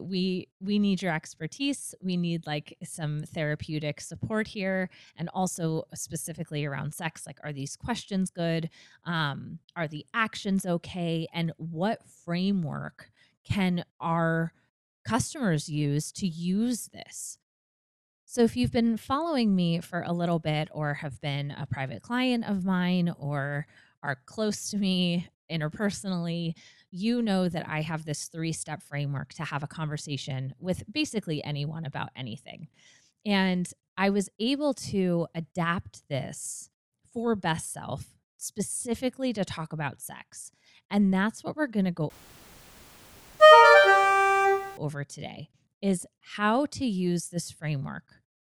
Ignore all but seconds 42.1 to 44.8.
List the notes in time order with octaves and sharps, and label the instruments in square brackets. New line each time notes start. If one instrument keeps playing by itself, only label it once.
[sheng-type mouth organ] D#5
A#4
D5
G5
G4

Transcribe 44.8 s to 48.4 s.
over today is how to use this framework